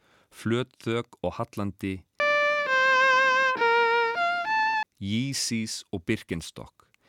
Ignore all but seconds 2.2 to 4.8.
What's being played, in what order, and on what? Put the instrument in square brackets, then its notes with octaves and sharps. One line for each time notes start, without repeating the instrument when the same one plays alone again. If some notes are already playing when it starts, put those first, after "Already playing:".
Already playing: [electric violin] D5
C5
A#4
F5
A5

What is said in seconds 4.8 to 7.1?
Yeezys og Birkenstock.